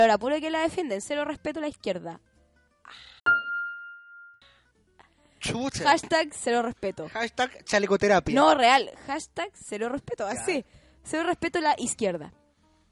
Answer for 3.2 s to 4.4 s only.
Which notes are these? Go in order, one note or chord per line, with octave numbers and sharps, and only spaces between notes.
F6